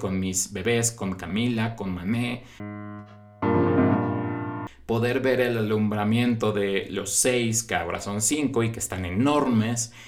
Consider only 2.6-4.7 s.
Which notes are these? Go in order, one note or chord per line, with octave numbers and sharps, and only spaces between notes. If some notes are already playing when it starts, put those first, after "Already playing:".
Already playing: G#2
G2 A#2
C#3 F3
A#2 C#3
G#2 C3
G2 A#2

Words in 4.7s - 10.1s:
poder ver el alumbramiento de los seis, que ahora son cinco y que están enormes